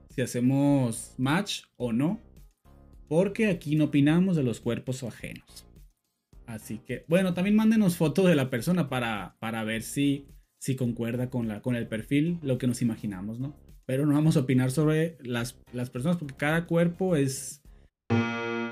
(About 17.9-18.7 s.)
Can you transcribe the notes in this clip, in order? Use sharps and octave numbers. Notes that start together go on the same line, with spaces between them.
A#2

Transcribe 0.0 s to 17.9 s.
si hacemos match o no, porque aquí no opinamos de los cuerpos ajenos. Así que, bueno, también mándenos fotos de la persona para, para ver si, si concuerda con, la, con el perfil, lo que nos imaginamos, ¿no? Pero no vamos a opinar sobre las, las personas porque cada cuerpo es,